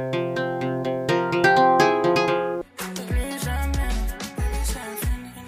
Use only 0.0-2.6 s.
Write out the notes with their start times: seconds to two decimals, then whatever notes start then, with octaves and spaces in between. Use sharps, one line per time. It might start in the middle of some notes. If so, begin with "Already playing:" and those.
Already playing: C3
0.13 F3
0.36 C4
0.61 C3
0.85 C3
1.09 F3 A#4
1.32 F3
1.44 G4
1.56 C4
1.80 E4 G#4
2.04 F3
2.16 G#4
2.28 F3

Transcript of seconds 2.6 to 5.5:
Plus jamais. Baby, c'est fini,